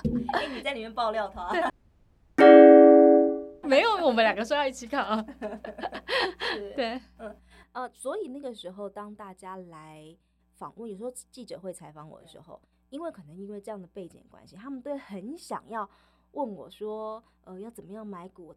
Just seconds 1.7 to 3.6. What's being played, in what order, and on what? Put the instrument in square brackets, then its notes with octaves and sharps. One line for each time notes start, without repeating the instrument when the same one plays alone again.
[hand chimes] C#4 E4 G#4 D5 F#5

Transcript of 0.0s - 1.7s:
哎，你在里面爆料他。